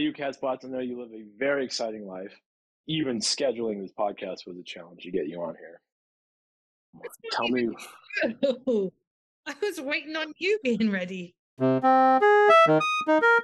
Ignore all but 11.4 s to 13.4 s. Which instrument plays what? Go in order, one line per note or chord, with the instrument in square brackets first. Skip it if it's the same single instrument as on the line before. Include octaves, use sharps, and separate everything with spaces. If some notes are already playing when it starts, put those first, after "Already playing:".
[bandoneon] C3
C4
G#4
E5
D#3
D#6
D#4
A#4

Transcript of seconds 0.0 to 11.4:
you, Cat Spots? I know you live a very exciting life. Even scheduling this podcast was a challenge to get you on here. Tell me. I was waiting on you being ready.